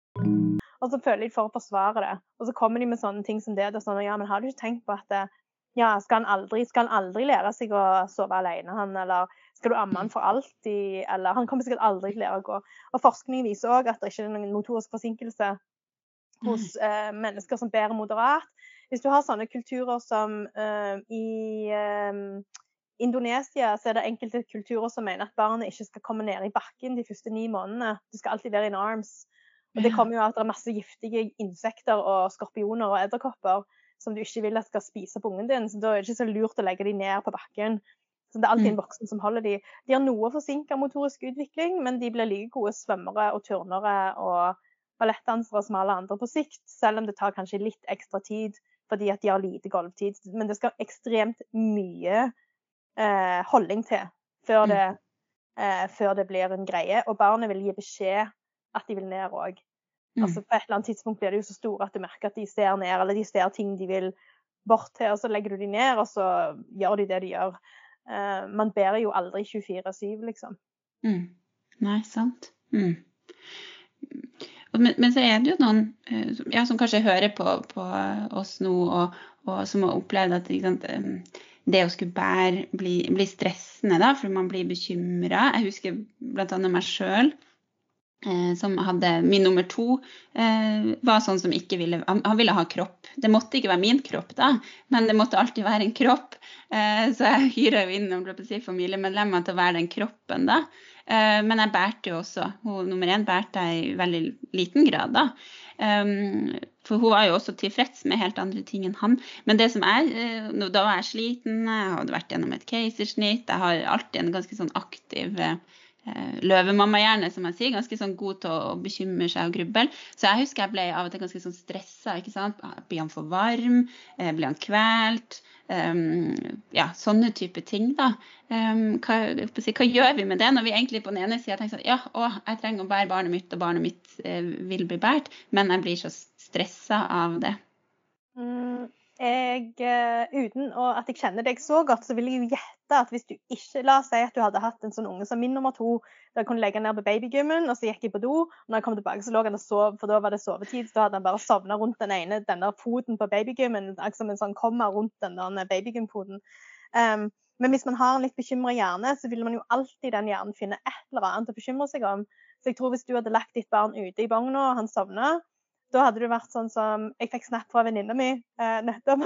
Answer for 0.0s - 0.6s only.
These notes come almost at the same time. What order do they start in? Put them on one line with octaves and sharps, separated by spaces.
A#2 F3 G#3 D#4